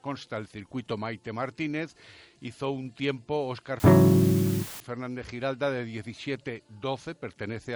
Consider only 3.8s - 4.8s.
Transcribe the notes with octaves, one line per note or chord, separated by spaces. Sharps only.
G#2 C#3 E3 F#3